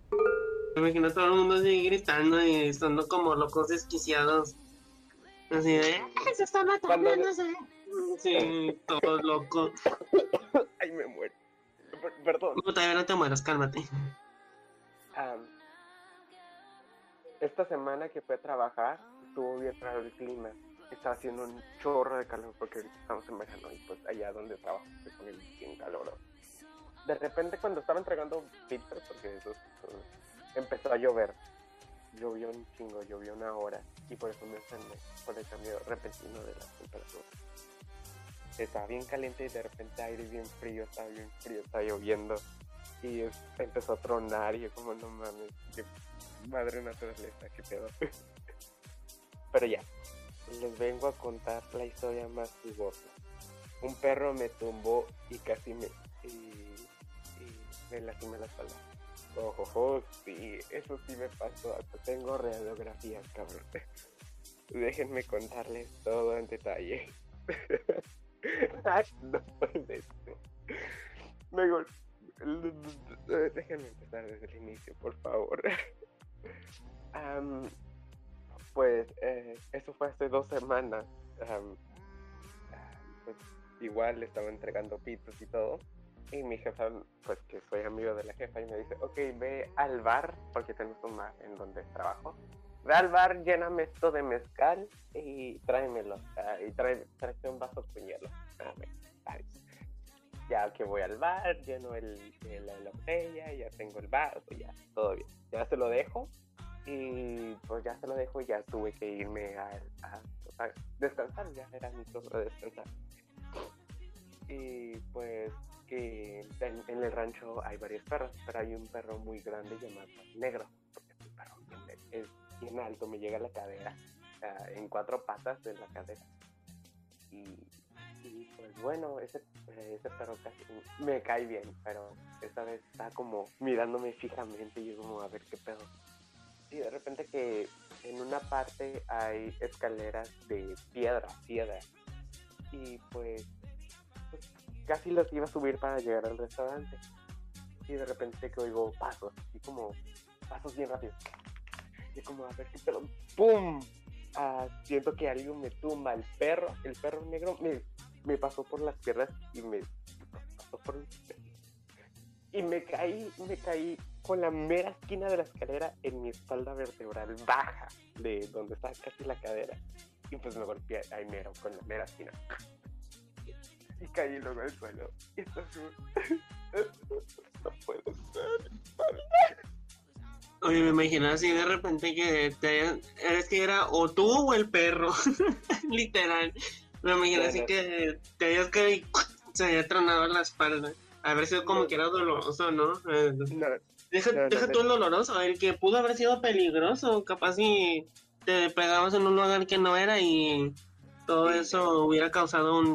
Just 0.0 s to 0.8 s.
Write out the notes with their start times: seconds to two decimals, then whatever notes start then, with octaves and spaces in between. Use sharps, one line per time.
0.12 G#4
0.19 A4
0.26 B4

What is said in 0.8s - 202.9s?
imagino todo el mundo así gritando y estando como locos desquiciados. Así de, se está matando, no sé. Sí, todo loco. Ay, me muero. Perdón. No, todavía no te mueras, cálmate. esta semana que fui a trabajar, estuvo bien raro el clima. Estaba haciendo un chorro de calor porque estamos en verano y pues allá donde trabajo se pone bien calor. De repente cuando estaba entregando pizzas, porque eso, empezó a llover. Llovió un chingo, llovió una hora y por eso me enfermé por el cambio repentino de la temperatura. Estaba bien caliente y de repente aire bien frío, estaba bien frío, estaba lloviendo y empezó a tronar y yo como no mames, qué madre naturaleza, qué pedo. Pero ya, les vengo a contar la historia más jugosa. Un perro me tumbó y casi me, y, me lastimé la espalda. Ojo, ojo, sí, eso sí me pasó. Hasta tengo radiografías, cabrón. Déjenme contarles todo en detalle. Ay, no puede ser. Me Déjenme empezar desde el inicio, por favor. pues eh, eso fue hace dos semanas. pues, igual estaba entregando pitos y todo. Y mi jefa, pues que soy amigo de la jefa, y me dice, ok, ve al bar, porque tenemos un bar en donde trabajo. Ve al bar, lléname esto de mezcal y tráemelo. y trae, un vaso con hielo. A ver, ya que voy al bar, lleno el, la botella, ya tengo el vaso, ya, todo bien. Ya se lo dejo y pues ya se lo dejo y ya tuve que irme a, descansar, ya era mi turno de descansar. Y pues que en, el rancho hay varios perros, pero hay un perro muy grande llamado negro, porque es bien alto, me llega a la cadera, en cuatro patas de la cadera. Y pues bueno, ese, ese perro casi me cae bien, pero esta vez está como mirándome fijamente y yo como a ver qué pedo. Y de repente que en una parte hay escaleras de piedra, piedra. Y pues, pues casi los iba a subir para llegar al restaurante. Y de repente que oigo pasos, así como pasos bien rápidos. Y como a ver qué pedo. ¡Pum! Ah, siento que alguien me tumba. El perro, el perro negro me me pasó por las piernas y me pasó por y me caí, me caí con la mera esquina de la escalera en mi espalda vertebral baja de donde está casi la cadera y pues me golpeé ahí mero con la mera esquina y caí luego al suelo y esto no puede ser Oye, me imagino así de repente que te eres que era o tú o el perro, literal. Me imagino así que te hayas que se haya tronado la espalda. Haber sido como que era doloroso, ¿no? Eh, deja, deja tú el doloroso, el que pudo haber sido peligroso. Capaz si te pegabas en un lugar que no era y todo eso hubiera causado un